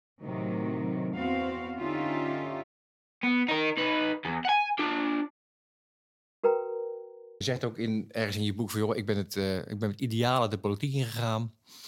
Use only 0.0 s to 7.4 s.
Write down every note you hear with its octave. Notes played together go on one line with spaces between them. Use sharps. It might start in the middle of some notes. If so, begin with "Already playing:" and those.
A2 C3 D#3 F#3
E2 B3 C4 F#4 C5 F5
D3 C#4 D#4 F4 G4 E5
B3
D#4 A#4
D#4 B4
E2
F#5 G#5
D4 F4
F#4 A#4 B4 G5 A#5